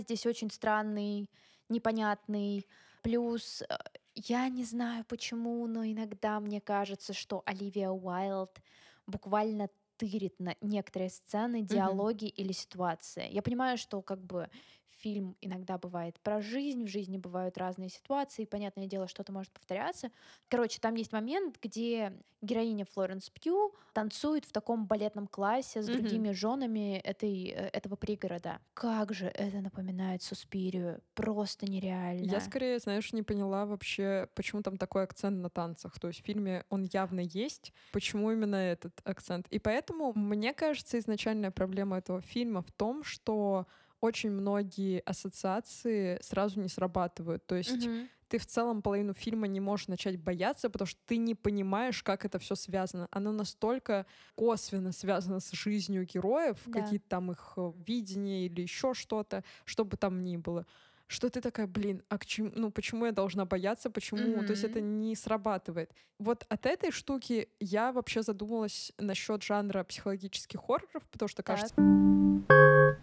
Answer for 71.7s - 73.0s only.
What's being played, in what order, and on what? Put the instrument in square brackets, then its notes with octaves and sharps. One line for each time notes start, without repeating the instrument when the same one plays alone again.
[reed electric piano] C2 G3 D4
D3 G#4 C5 C#6 G6 G#6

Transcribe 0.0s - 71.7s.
здесь очень странный, непонятный. Плюс э, я не знаю почему, но иногда мне кажется, что Оливия Уайлд буквально тырит на некоторые сцены, диалоги или ситуации. Я понимаю, что как бы фильм иногда бывает про жизнь, в жизни бывают разные ситуации, и, понятное дело, что-то может повторяться. Короче, там есть момент, где героиня Флоренс Пью танцует в таком балетном классе с Мгм. другими женами этой, э, этого пригорода. Как же это напоминает Суспирию. Просто нереально. Я скорее, знаешь, не поняла вообще, почему там такой акцент на танцах. То есть в фильме он явно есть. Почему именно этот акцент? И поэтому, мне кажется, изначальная проблема этого фильма в том, что очень многие ассоциации сразу не срабатывают. То есть Мгм. ты в целом половину фильма не можешь начать бояться, потому что ты не понимаешь, как это все связано. Оно настолько косвенно связано с жизнью героев, Да. какие-то там их э, видения или еще что-то, что бы там ни было. Что ты такая, блин, а к чему, ну почему я должна бояться, почему, то есть это не срабатывает. Вот от этой штуки я вообще задумалась насчет жанра психологических хорроров, потому что кажется